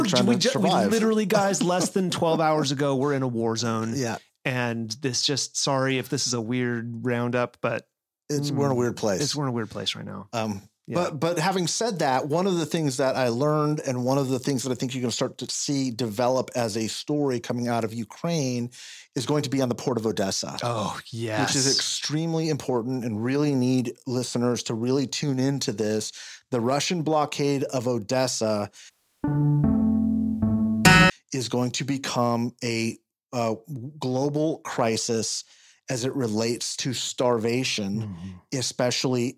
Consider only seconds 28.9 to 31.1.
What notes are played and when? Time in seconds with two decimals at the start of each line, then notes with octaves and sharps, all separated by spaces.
29.24 D3 D4
29.64 F2 A3 C4
30.42 G#2 A3
30.85 D1 A1 E3 F#3